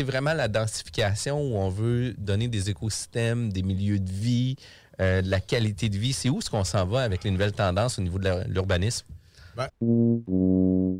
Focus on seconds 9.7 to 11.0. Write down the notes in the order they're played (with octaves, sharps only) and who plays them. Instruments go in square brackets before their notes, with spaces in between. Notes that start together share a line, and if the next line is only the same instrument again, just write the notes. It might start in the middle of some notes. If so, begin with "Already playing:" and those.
[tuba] A#2
F#2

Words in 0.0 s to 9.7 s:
vraiment la densification où on veut donner des écosystèmes, des milieux de vie, euh, de la qualité de vie? C'est où est-ce qu'on s'en va avec les nouvelles tendances au niveau de l'urbanisme? Bah,